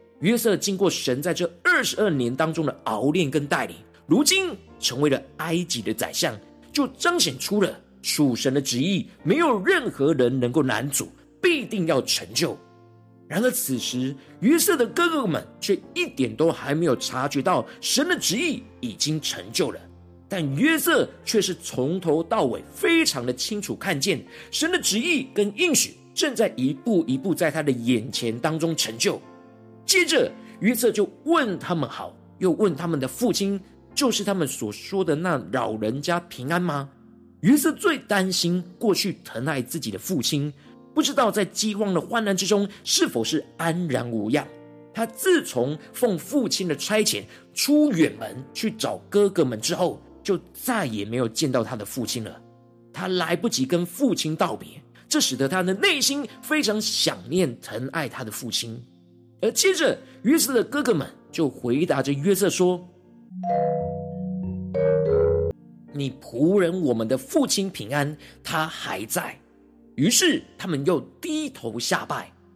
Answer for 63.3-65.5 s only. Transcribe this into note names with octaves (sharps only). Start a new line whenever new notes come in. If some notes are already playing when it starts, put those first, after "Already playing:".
Already playing: F#3
F5
D#3 B4 D#5
F#2
F#3
F#2
D#3 A#4 C#5
F2 G#4 B4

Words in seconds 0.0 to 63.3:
约瑟经过神在这二十二年当中的熬炼跟带领，如今成为了埃及的宰相，就彰显出了属神的旨意，没有任何人能够拦阻，必定要成就。然而此时约瑟的哥哥们却一点都还没有察觉到神的旨意已经成就了，但约瑟却是从头到尾非常的清楚看见神的旨意跟应许正在一步一步在他的眼前当中成就。接着，约瑟就问他们好，又问他们的父亲，就是他们所说的那老人家平安吗？约瑟最担心过去疼爱自己的父亲，不知道在饥荒的患难之中是否是安然无恙。他自从奉父亲的差遣出远门去找哥哥们之后，就再也没有见到他的父亲了。他来不及跟父亲道别，这使得他的内心非常想念疼爱他的父亲。而接着，约瑟的哥哥们就回答着约瑟说